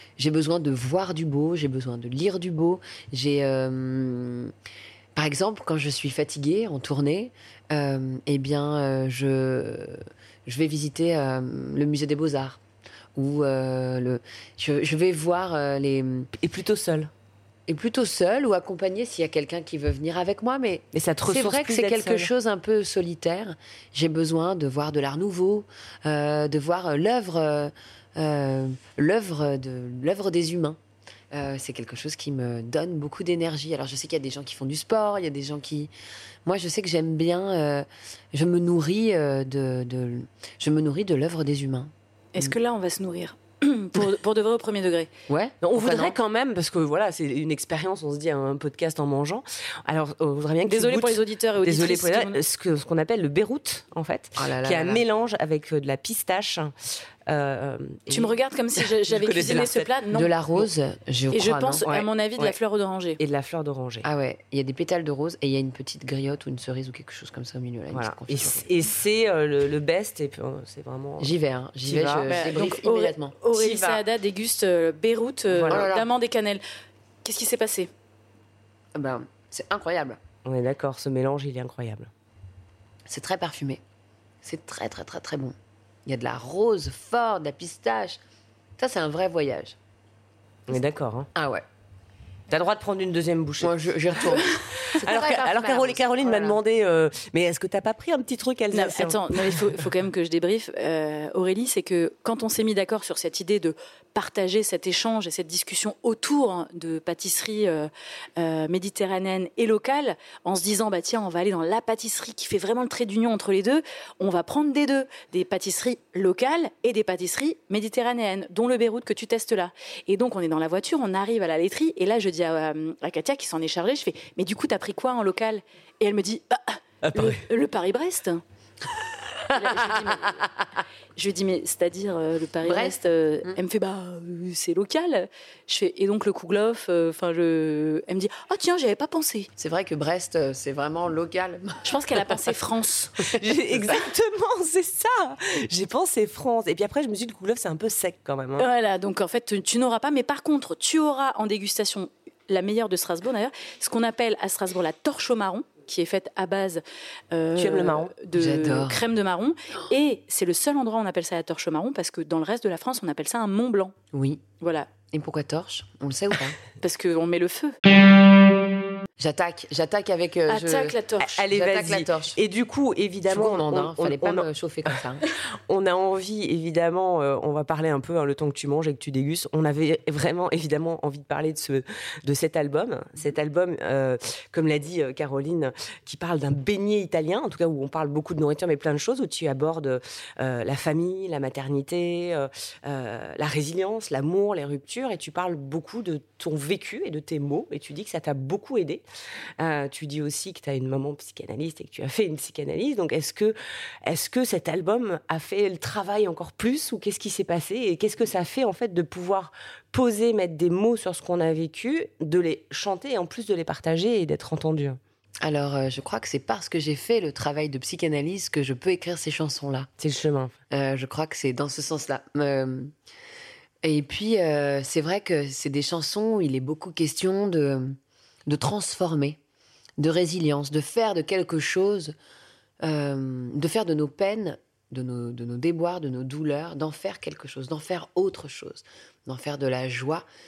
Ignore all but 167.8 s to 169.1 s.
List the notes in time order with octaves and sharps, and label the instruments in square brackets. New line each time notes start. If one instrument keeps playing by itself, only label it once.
[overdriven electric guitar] G3